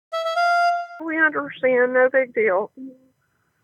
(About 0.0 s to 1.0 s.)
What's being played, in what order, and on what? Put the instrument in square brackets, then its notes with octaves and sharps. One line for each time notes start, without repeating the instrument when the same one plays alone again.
[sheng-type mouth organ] E5
E5
F5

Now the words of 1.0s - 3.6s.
we understand, no big deal. Of